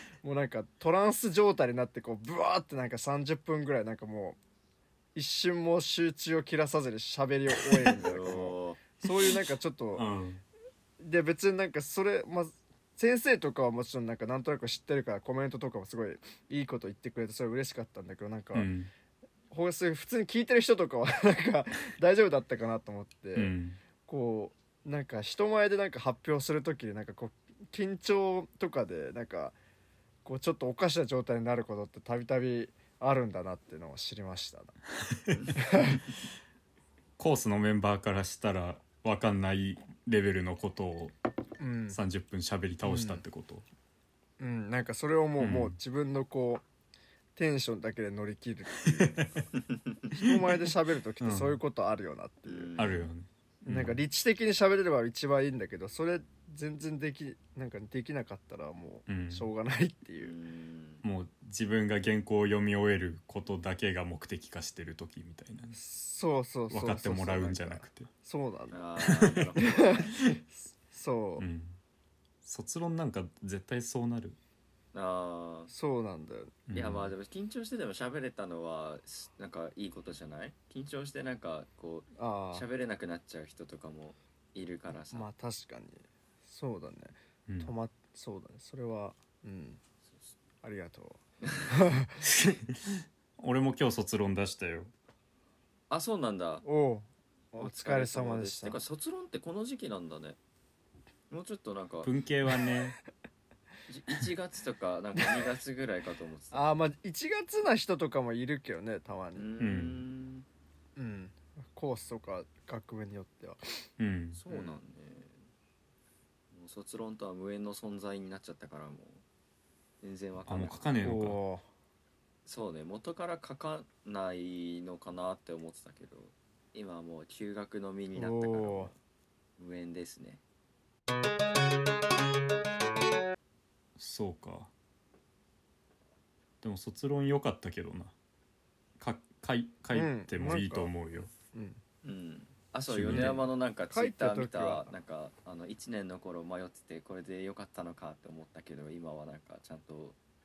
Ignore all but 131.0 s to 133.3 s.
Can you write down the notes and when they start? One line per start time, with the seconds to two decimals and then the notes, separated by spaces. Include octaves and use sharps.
131.08 B2
131.24 G#3
131.39 G#3
131.55 C#3 F#4
131.71 C#3
131.86 G#3
132.02 G#3
132.11 F#4
132.18 C#3 G#4
132.34 C#3
132.49 G#3
132.65 G#3
132.80 A2 F#4
132.96 A3 F#4
133.12 F#3